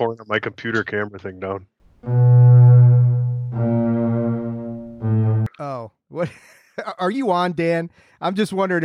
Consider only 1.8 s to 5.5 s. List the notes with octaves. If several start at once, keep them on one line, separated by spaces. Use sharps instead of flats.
B2
A#2
A2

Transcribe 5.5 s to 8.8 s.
Oh, what? Are you on, Dan? I'm just wondering.